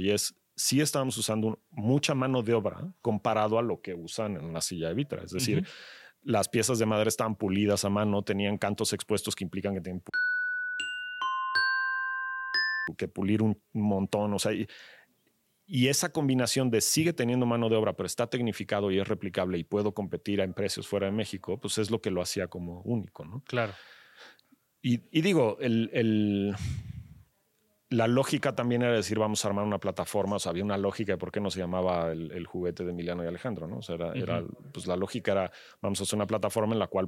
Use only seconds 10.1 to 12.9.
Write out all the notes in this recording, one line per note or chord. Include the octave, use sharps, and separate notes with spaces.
F#6
F7
C6
G6
A6